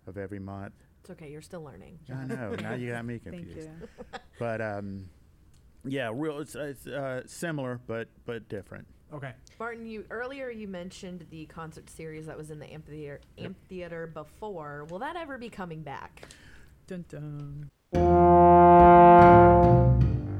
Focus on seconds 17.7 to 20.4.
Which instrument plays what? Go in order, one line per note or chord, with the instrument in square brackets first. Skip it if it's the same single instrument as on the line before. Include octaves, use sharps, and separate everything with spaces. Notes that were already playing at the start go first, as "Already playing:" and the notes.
[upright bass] E2 [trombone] F3
[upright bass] D2
C#2 A2
C2 B2
G1